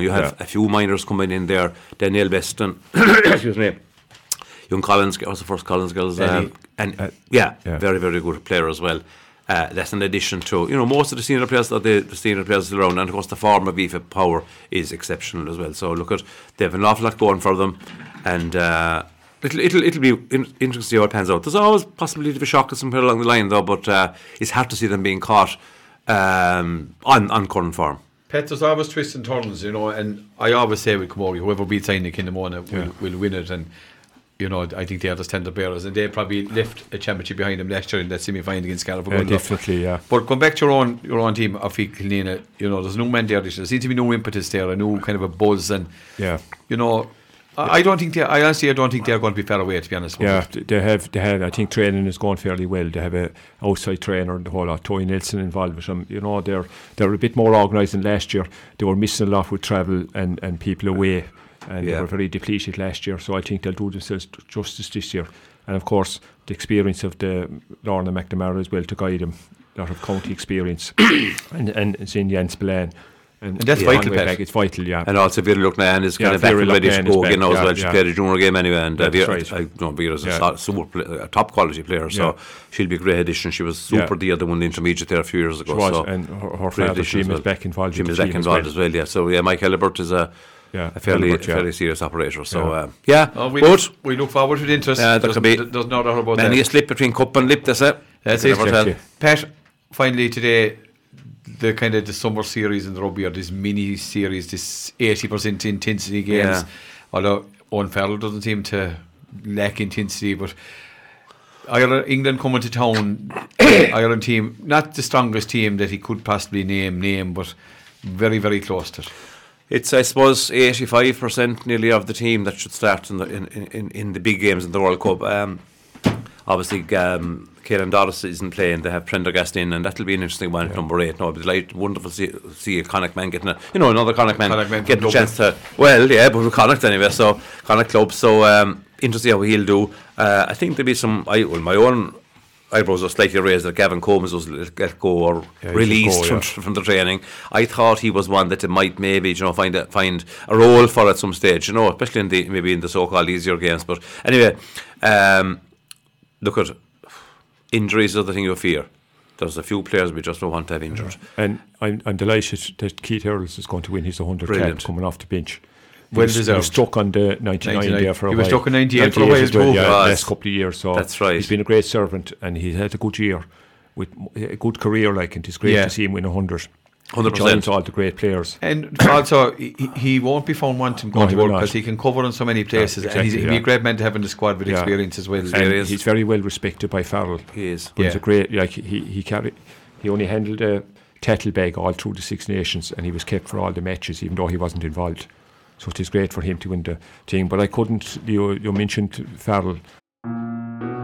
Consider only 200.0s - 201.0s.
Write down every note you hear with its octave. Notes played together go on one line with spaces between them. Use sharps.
A#2
B2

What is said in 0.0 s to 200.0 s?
You have yeah. a few minors coming in there. Danielle Beston, excuse me, young Collins. What's the first Collins girls? Um, and uh, yeah, very very good player as well. Uh, that's an addition to you know most of the senior players that the, the senior players around, and of course the form of Aoife Power is exceptional as well. So look at they have an awful lot going for them, and uh, It'll, it'll, it'll be in, interesting to see how it pans out. There's always possibility of a shock at somewhere along the line, though, but uh, it's hard to see them being caught um, on, on current form. Pet, there's always twists and turns, you know, and I always say with Camogie, whoever beats Einik in the morning will, yeah. will win it. And, you know, I think they are the standard bearers, and they probably left a championship behind them last year in that semi final against Scariff. Yeah, definitely, yeah. But going back to your own your own team, of Killanena, you know, there's no man there. There seems to be no impetus there, a new kind of a buzz, and, yeah, you know, I don't think they. I honestly, I don't think they're going to be far away. To be honest. Yeah, they have. They have. I think training is going fairly well. They have a outside trainer and the whole lot. Toy Nelson involved with them. You know, they're they're a bit more organised than last year. They were missing a lot with travel and and people away, and yeah. they were very depleted last year. So I think they'll do themselves justice this year. And of course, the experience of the Lorna McNamara as well to guide them. A lot of county experience, and and Zin Jens Spillane and, and that's yeah, vital, back, It's vital, yeah. And also Vera Lucknan is kind yeah, of back and ready to go again now as well. She played a junior game anyway, and uh, Vera, right. I know Vera's a, super, a top quality player, so she'll be a great addition. She was super the other one, the intermediate there a few years ago. She was, so and her, her father, she was back involved. She was back involved as well, yeah. So yeah, Mike Ellibert is a yeah, a fairly Albert, yeah. fairly serious operator. So yeah, uh, yeah. Oh, we, but we look forward to the interest. Yeah, there there's, be there's no doubt about many that. a slip between cup and lip. That's it. That's it. Pat, finally today the kind of the summer series in the rugby or this mini series, this 80% intensity games. Yeah. Although Owen Farrell doesn't seem to lack intensity, but Ireland, England coming to town, Ireland team, not the strongest team that he could possibly name, name, but very, very close to it. It's, I suppose, 85% nearly of the team that should start in the in, in, in the big games in the World Cup. Um, obviously, um, Caelan Doris isn't playing. They have Prendergast in, and that'll be an interesting one at number eight. No, it'll be like wonderful to see, see a Connacht man getting a, you know, another Connacht man, Connacht man getting a chance to, well, yeah, but with Connacht anyway, so Connacht club. So, um, interesting how he'll do. Uh, I think there'll be some, I, well, my own eyebrows are slightly raised that Gavin Coombes was let let go or Yeah, released go, from, yeah. from the training. I thought he was one that might maybe you know find a, find a role for at some stage. You know, especially in the maybe in the so-called easier games. But anyway, um, look at injuries are the thing you fear. There's a few players we just don't want to have injured. And I'm, I'm delighted that Keith Earls is going to win his 100 Brilliant. cap coming off the bench. He Well was- he was stuck on the 99, 99. there for a while. He while. was stuck on 98 for a while as well. Yeah, Was. last couple of years. So That's right. He's been a great servant and he's had a good year with a good career. Like, and it's great Yeah. to see him win 100. 100%. He all the great players. And also, he, he won't be found wanting going he to work because he can cover in so many places, and he's, exactly, he'd be a great man to have in the squad with Yeah. experience as well. And Serious. he's very well respected by Farrell. He is. But he's a great, like he he carried, he only handled a tattle bag all through the Six Nations, and he was kept for all the matches, even though he wasn't involved. So it is great for him to win the thing. But I couldn't. You you mentioned Farrell.